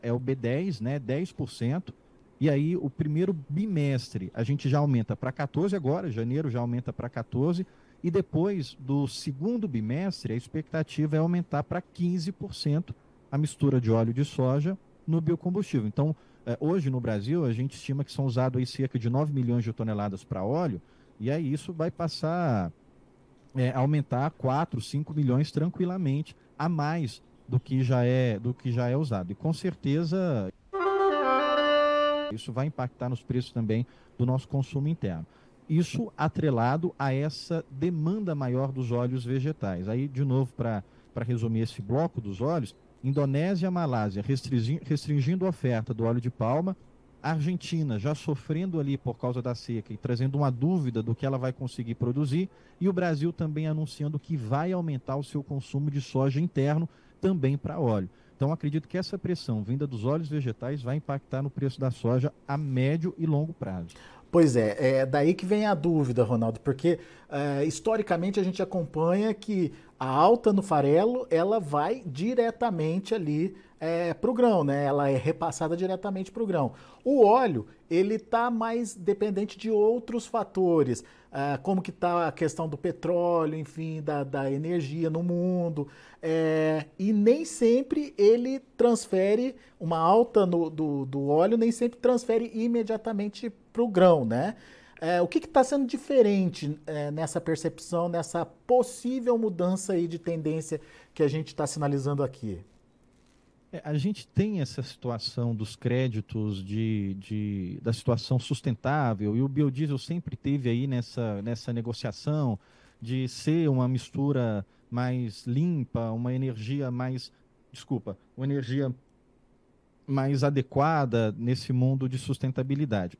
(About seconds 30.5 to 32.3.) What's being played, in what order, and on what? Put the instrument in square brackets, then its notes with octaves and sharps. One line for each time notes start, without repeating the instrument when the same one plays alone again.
[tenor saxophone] G4
F4
G4
G4
D4
C4
D4
D4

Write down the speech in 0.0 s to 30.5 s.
é o B10, né, 10%, e aí o primeiro bimestre a gente já aumenta para 14 agora, janeiro já aumenta para 14, e depois do segundo bimestre a expectativa é aumentar para 15% a mistura de óleo de soja no biocombustível. Então, é, hoje no Brasil, a gente estima que são usados aí cerca de 9 milhões de toneladas para óleo, e aí isso vai passar é, aumentar 4, 5 milhões tranquilamente a mais do que já é do que já é usado. E com certeza